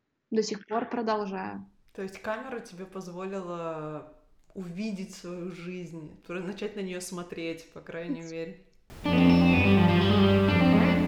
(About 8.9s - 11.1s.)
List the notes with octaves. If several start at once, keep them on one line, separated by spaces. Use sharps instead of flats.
F2 D4
B3
C4
D4
C4
G2 B3
G3
F3
F3
G3
G#3
G3
F2 D4
C4
G#3
D4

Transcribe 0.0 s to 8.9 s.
До сих пор продолжаю. То есть камера тебе позволила увидеть свою жизнь, начать на нее смотреть, по крайней мере.